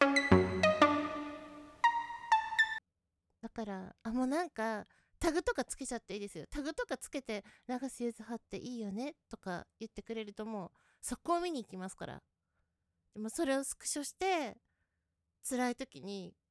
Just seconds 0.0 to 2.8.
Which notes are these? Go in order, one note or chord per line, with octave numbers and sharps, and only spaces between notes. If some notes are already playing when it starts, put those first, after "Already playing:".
C#4
B6
F#2
D#5
D4
A#5
A5
A6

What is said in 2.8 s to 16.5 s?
だからあもうなんかタグとかつけちゃっていいですよ。タグとかつけて流すユーズ貼っていいよねとか言ってくれるともうそこを見に行きますから。でもそれをスクショして辛い時に